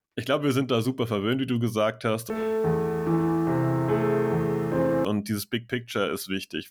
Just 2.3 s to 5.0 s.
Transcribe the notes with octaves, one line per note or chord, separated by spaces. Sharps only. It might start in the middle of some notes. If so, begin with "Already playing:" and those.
Already playing: A3 A4
E2
E3
C3
A3 G#4
E2
E3 C4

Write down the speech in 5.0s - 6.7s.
Und dieses Big Picture ist wichtig.